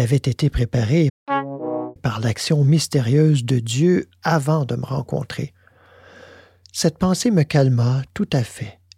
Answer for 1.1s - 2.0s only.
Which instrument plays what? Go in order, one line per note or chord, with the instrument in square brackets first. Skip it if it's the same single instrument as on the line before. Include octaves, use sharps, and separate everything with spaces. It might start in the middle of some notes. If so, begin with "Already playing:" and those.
[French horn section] C#3 [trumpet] C#4
[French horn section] B2 D#3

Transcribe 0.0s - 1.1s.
avaient été préparés